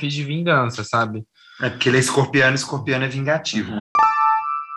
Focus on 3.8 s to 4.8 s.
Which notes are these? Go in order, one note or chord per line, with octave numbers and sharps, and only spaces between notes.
A5 D6 E6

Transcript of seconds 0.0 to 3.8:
fiz de vingança, sabe? É porque ele é escorpiano, escorpiano é vingativo, Uhum.